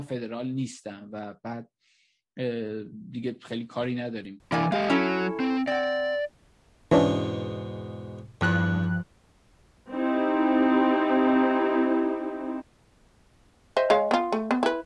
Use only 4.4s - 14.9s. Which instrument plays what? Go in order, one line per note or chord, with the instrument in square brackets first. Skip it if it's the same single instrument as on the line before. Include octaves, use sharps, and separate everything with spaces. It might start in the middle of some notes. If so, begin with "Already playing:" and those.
[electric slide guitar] E3 D4 E4 [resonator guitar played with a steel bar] A#3 D5 G#5
[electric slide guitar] G#3 G4 D#5 [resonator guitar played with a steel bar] F5
[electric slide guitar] F#3 [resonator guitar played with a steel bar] C#4 E4 A4
[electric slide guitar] C4
[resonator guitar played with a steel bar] C4 F#5 [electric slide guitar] D5
[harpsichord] E2 G#2 B2 [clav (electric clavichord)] E3 C#4 D4
[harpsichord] E2 [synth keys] G2 F3 F#6
[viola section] C4 D#4 E4 G4
[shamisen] C5 D#5 E5
G#3 C#5 F5
B3 F4
A3
B3
E4 B4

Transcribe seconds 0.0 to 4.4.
فدرال نیستن و بعد دیگه خیلی کاری نداریم